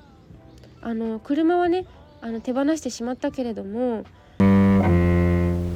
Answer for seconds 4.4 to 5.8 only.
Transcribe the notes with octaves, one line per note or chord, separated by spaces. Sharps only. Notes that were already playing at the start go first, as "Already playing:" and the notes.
Already playing: G2
F2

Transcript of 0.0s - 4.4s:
あの車はねあの手放してしまったけれども